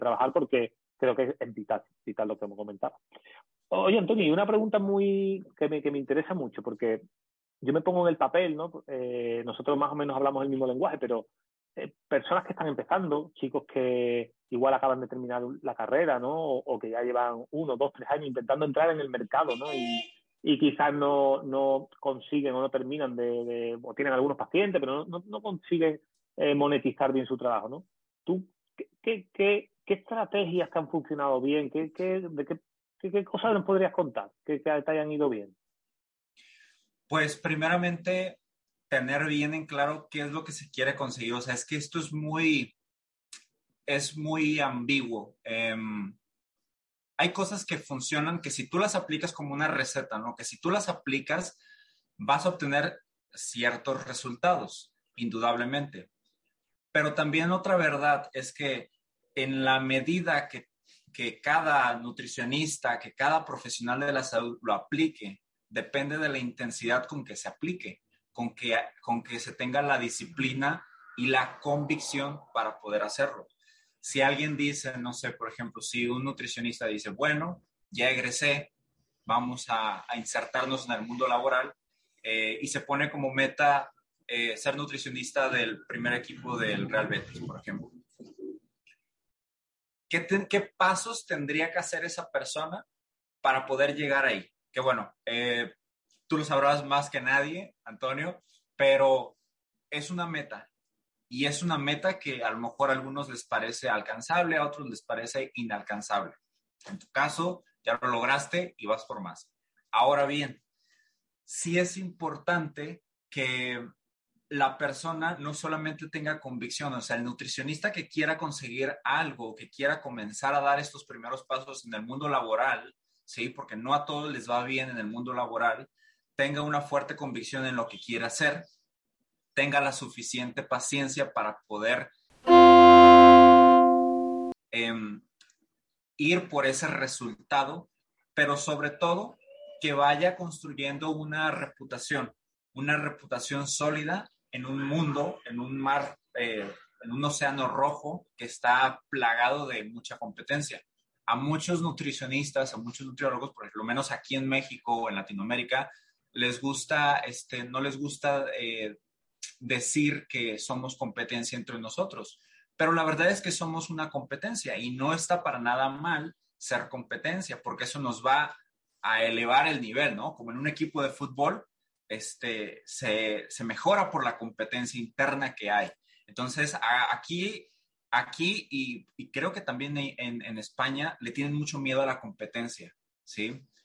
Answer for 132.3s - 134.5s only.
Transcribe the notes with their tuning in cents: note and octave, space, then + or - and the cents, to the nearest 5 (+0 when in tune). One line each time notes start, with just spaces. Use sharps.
C4 +0 F4 +0